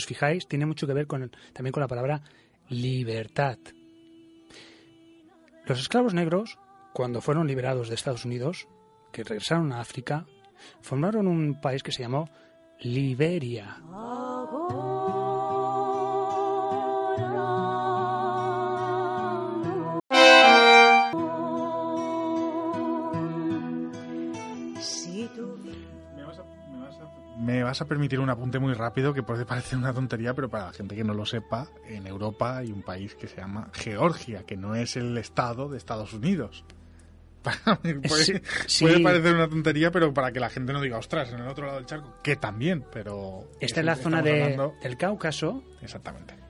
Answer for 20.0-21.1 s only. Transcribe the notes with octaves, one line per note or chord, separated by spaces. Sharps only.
C4 E4 C5 F#5 G5
A#3 G5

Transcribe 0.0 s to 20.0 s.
fijáis, tiene mucho que ver con, también con la palabra libertad. Los esclavos negros, cuando fueron liberados de Estados Unidos, que regresaron a África, formaron un país que se llamó Liberia.